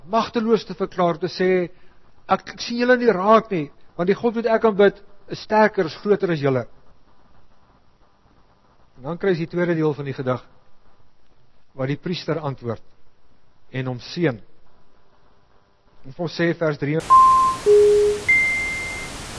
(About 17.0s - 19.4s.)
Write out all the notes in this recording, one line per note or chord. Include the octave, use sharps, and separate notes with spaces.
C6
G#4
C7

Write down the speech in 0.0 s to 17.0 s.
magteloos te verklaar, te sê ek, ek sien julle nie raak nie, want die God wat ek aanbid is sterker, is groter as julle. En dan kry jy die tweede deel van die gedig wat die priester antwoord en hom seën. En ons sê vers 3